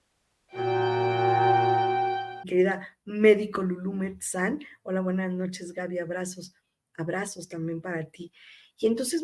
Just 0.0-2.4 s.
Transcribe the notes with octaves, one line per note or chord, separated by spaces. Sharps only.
A#2 F#4 G5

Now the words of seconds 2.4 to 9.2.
querida médico Lulu Metzán. Hola, buenas noches, Gaby, abrazos, abrazos también para ti. Y entonces